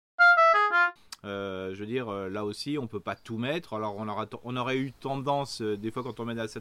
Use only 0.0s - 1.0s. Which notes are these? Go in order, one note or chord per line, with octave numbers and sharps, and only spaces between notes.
F5
E5
G#4
F4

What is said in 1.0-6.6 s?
euh, je veux dire, euh, là aussi, on peut pas tout mettre. Alors, on, aura on aurait eu tendance, euh, des fois, quand on met la serre,